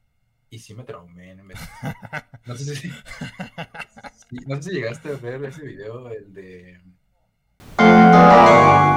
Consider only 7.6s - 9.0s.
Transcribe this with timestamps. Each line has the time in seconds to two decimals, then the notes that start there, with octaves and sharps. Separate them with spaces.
7.79 F2 A3 F5 F#5 C6
8.13 G#3 B3 D4 A4 D5
8.30 A#2 F4 E5 G#5 A#5 B5 D6
8.46 G1 F#5 C#6 C7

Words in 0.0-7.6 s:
Y sí me traumé. No, sé si, no sé si llegaste a ver ese video, el de,